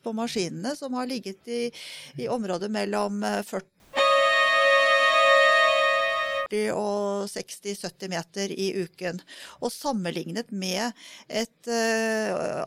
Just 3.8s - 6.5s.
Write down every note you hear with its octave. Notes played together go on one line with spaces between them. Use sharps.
C#5 D#5 E5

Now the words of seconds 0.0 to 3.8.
på maskinene som har ligget i, i området mellom 40